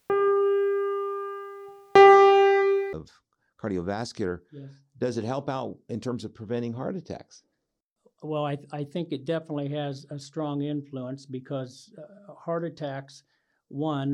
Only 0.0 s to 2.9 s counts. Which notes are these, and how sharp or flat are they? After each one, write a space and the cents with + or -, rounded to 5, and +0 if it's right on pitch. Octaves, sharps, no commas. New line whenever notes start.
G4 +30
G4 +10